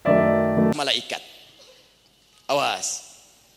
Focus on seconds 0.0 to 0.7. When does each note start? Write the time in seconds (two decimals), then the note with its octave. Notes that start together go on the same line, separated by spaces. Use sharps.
0.05 F#2 D#3 F#3 A3 D5 E5
0.57 D#3 F#3 A3